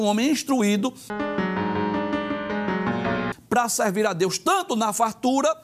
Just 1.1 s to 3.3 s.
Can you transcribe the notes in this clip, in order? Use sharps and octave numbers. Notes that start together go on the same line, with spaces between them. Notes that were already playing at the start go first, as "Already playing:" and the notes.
Already playing: G#3
D4
F#3
G#2
G#2
D4
D4
D4
G#3
F#3
A#2
B1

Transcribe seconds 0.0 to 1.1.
um homem instruído